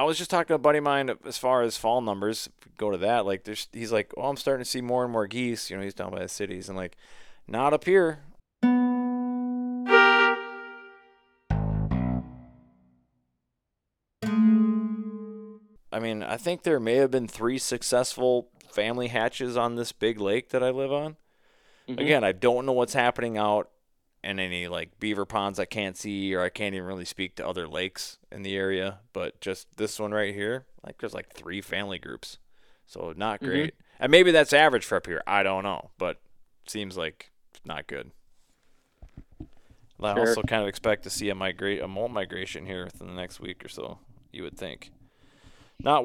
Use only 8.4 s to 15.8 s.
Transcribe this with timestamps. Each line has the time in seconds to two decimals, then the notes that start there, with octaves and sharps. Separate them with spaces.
8.63 B3
9.88 G4 A#4
11.50 G#1
11.91 B1
14.22 G#3 A3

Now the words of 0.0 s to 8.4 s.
was just talking to a buddy of mine as far as fall numbers. Go to that, like there's, he's like, oh, I'm starting to see more and more geese. You know, he's down by the cities, and like, not up here.